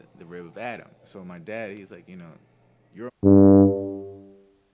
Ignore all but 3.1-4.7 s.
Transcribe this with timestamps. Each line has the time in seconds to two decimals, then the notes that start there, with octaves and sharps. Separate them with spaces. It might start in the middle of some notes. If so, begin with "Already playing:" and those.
3.24 G2